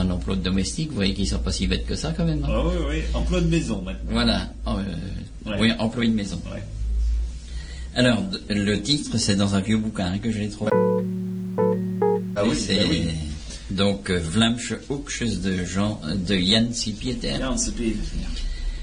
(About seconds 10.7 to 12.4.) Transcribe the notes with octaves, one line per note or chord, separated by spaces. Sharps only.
A2 F#3 A4 B4
A2 F#3 A4 B4
G#4 A#4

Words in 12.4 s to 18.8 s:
Bah oui, c'est bah oui. donc euh, Vlamsche Hoekjes de Jean de Yann Sipieter. Ja, c'est plus-